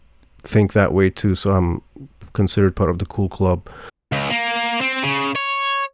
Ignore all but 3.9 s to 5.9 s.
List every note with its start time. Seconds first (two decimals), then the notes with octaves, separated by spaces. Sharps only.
4.12 C#2
4.30 A#3
4.81 C4
5.03 C#3
5.35 C#5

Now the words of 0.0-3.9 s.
think that way too so i'm considered part of the cool club